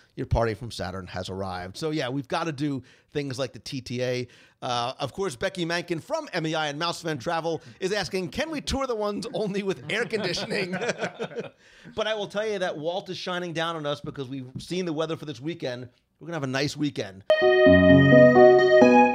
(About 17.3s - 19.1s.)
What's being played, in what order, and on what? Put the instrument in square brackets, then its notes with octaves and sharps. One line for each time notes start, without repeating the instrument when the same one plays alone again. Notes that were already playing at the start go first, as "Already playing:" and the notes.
Already playing: [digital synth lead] D#5
[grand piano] F#4
F#2
C#3
B3
F#4
[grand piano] F#4 [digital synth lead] D#5
[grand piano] B3 [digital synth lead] G#5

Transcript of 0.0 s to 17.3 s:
your party from Saturn has arrived. So yeah, we've got to do things like the TTA. Uh, of course, Beci Mahnken from MEI and Mouse Fan Travel is asking, can we tour the ones only with air conditioning? but I will tell you that Walt is shining down on us because we've seen the weather for this weekend. We're gonna have a nice weekend.